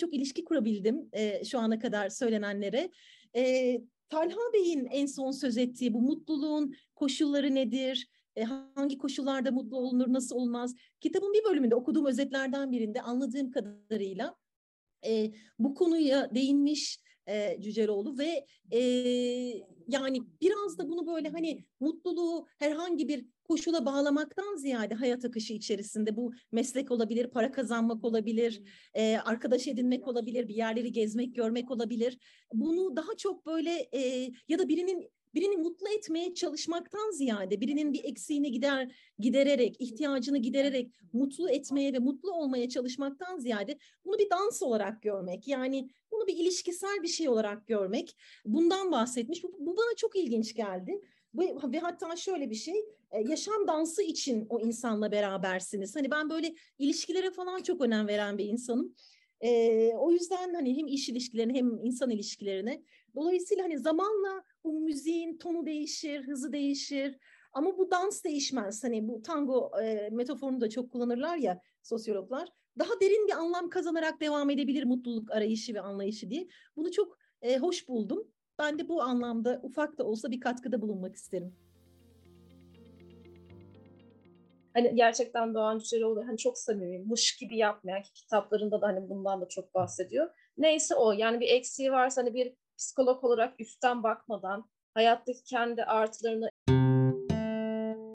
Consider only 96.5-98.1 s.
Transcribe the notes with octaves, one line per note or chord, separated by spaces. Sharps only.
C3
A3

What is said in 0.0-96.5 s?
çok ilişki kurabildim e, şu ana kadar söylenenlere. E, Talha Bey'in en son söz ettiği bu mutluluğun koşulları nedir? E, hangi koşullarda mutlu olunur, nasıl olmaz? Kitabın bir bölümünde okuduğum özetlerden birinde anladığım kadarıyla e, bu konuya değinmiş e, Cüceloğlu ve e, yani biraz da bunu böyle hani mutluluğu herhangi bir koşula bağlamaktan ziyade hayat akışı içerisinde bu meslek olabilir, para kazanmak olabilir, e, arkadaş edinmek olabilir, bir yerleri gezmek, görmek olabilir. Bunu daha çok böyle e, ya da birinin birini mutlu etmeye çalışmaktan ziyade birinin bir eksiğini gider gidererek, ihtiyacını gidererek mutlu etmeye ve mutlu olmaya çalışmaktan ziyade bunu bir dans olarak görmek. Yani bunu bir ilişkisel bir şey olarak görmek. Bundan bahsetmiş. Bu, bu bana çok ilginç geldi. Ve, ve hatta şöyle bir şey, e, yaşam dansı için o insanla berabersiniz. Hani ben böyle ilişkilere falan çok önem veren bir insanım. E, o yüzden hani hem iş ilişkilerine hem insan ilişkilerine. Dolayısıyla hani zamanla bu müziğin tonu değişir, hızı değişir. Ama bu dans değişmez. Hani bu tango e, metaforunu da çok kullanırlar ya sosyologlar. Daha derin bir anlam kazanarak devam edebilir mutluluk arayışı ve anlayışı diye. Bunu çok e, hoş buldum. Ben de bu anlamda ufak da olsa bir katkıda bulunmak isterim. Hani gerçekten Doğan Cüceloğlu hani çok samimi, mış gibi yapmayan ki kitaplarında da hani bundan da çok bahsediyor. Neyse o yani bir eksiği varsa hani bir psikolog olarak üstten bakmadan hayattaki kendi artılarını,